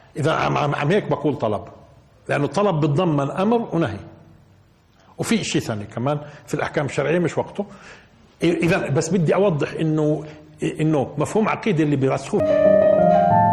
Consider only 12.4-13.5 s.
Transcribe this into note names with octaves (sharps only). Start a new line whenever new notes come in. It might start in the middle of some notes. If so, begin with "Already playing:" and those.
Already playing: G2 D#5
D5
G3 D#5
D#5
D#5
F3 F5
G5
A2 A5